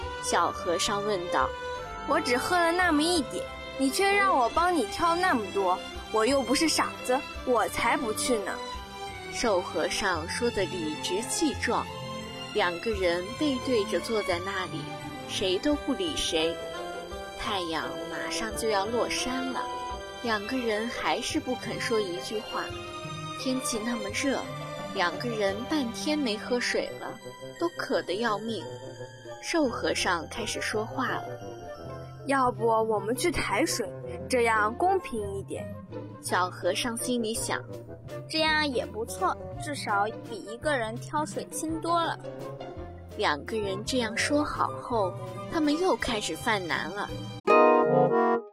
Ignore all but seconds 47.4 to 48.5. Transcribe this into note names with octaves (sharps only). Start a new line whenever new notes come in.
B3 D#4 F4 G#4 A#4 D#5
D3 F3 B3
A#3 E4 F#4 A#4